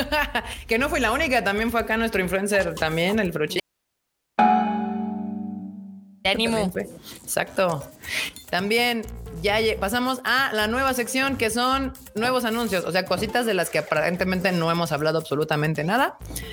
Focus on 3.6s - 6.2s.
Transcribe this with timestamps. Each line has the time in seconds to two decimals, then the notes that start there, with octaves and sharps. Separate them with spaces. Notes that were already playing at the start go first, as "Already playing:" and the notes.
4.39 G2 A3 F#5 G#5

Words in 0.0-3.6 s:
que no fue la única, también fue acá nuestro influencer, también el Frochito.